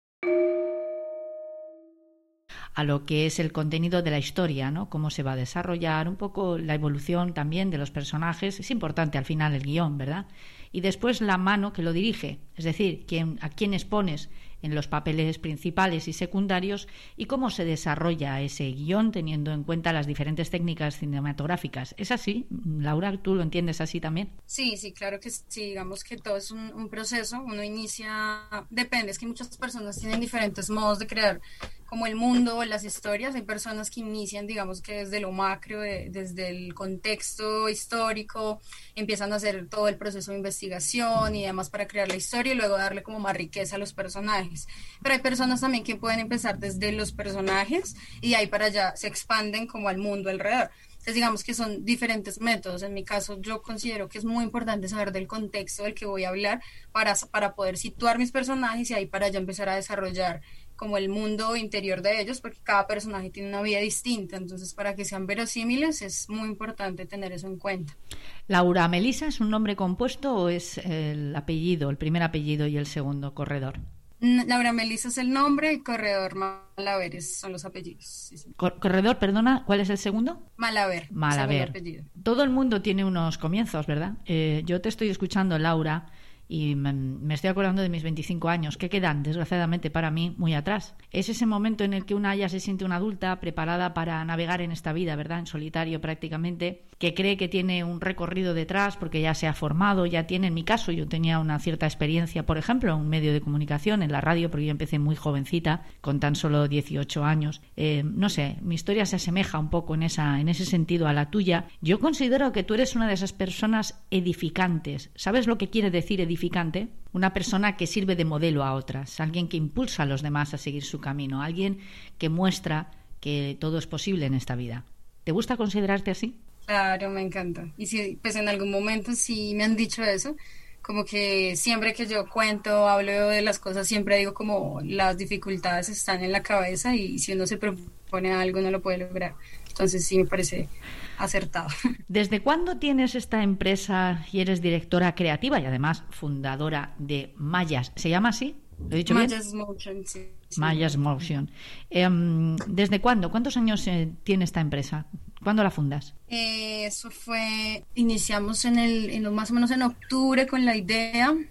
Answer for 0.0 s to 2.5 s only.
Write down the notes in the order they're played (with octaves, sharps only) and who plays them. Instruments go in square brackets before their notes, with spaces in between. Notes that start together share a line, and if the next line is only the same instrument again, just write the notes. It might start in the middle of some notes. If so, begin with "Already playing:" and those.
[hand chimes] E4 D#5 [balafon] F4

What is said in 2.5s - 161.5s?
a lo que es el contenido de la historia, ¿no? Cómo se va a desarrollar, un poco la evolución también de los personajes. Es importante al final el guion, ¿verdad? Y después la mano que lo dirige, es decir, quién, a quiénes pones en los papeles principales y secundarios y cómo se desarrolla ese guion teniendo en cuenta las diferentes técnicas cinematográficas. ¿Es así? Laura, ¿tú lo entiendes así también? Sí, sí, claro que sí. Digamos que todo es un, proceso. Uno inicia, depende, es que muchas personas tienen diferentes modos de crear como el mundo, las historias. Hay personas que inician, digamos que desde lo macro, desde el contexto histórico, empiezan a hacer todo el proceso de investigación y demás para crear la historia y luego darle como más riqueza a los personajes. Pero hay personas también que pueden empezar desde los personajes y ahí para allá se expanden como al mundo alrededor. Entonces digamos que son diferentes métodos. En mi caso yo considero que es muy importante saber del contexto del que voy a hablar para, para poder situar mis personajes y ahí para ya empezar a desarrollar como el mundo interior de ellos, porque cada personaje tiene una vida distinta, entonces para que sean verosímiles es muy importante tener eso en cuenta. Laura Melisa, ¿es un nombre compuesto o es el apellido, el primer apellido y el segundo corredor? Laura Melisa es el nombre y Corredor Malaveres son los apellidos. corredor, perdona, ¿cuál es el segundo? Malaver. Malaver. Todo el mundo tiene unos comienzos, ¿verdad? Eh, yo te estoy escuchando, Laura, y me, estoy acordando de mis 25 años, que quedan, desgraciadamente para mí, muy atrás. Es ese momento en el que una ya se siente una adulta preparada para navegar en esta vida, ¿verdad? En solitario prácticamente, que cree que tiene un recorrido detrás porque ya se ha formado, ya tiene, en mi caso, yo tenía una cierta experiencia, por ejemplo, en un medio de comunicación, en la radio, porque yo empecé muy jovencita, con tan solo 18 años. Eh, no sé, mi historia se asemeja un poco en, esa, en ese sentido a la tuya. Yo considero que tú eres una de esas personas edificantes. ¿Sabes lo que quiere decir edificante? Una persona que sirve de modelo a otras, alguien que impulsa a los demás a seguir su camino, alguien que muestra que todo es posible en esta vida. ¿Te gusta considerarte así? Claro, me encanta. Y si, pues en algún momento sí me han dicho eso, como que siempre que yo cuento, hablo de las cosas, siempre digo como las dificultades están en la cabeza y si uno se propone algo no lo puede lograr. Entonces sí me parece acertado. ¿Desde cuándo tienes esta empresa y eres directora creativa y además fundadora de Mayas? ¿Se llama así? ¿Lo he dicho Mayas Motion, sí. Mayas Motion. Em, ¿Desde cuándo? ¿Cuántos años eh, tiene esta empresa? ¿Cuándo la fundas? Eh, eso fue, iniciamos en el, en, más o menos en octubre con la idea.